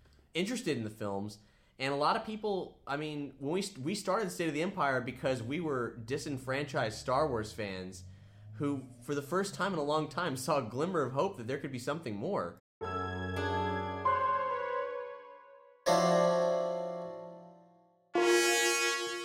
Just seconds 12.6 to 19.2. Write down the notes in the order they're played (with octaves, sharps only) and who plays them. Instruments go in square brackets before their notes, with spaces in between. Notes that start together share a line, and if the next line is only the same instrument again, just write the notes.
[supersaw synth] F#2 G#6 [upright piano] A4 E6
[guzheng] D4 G#4
[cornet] C5 [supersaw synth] C#5 [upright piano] C6 F#6
[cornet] B4 [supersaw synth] C#5
[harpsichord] F3 D4 E4 F#4 C5 C#5
[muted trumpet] C#4 [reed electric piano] F4 A#4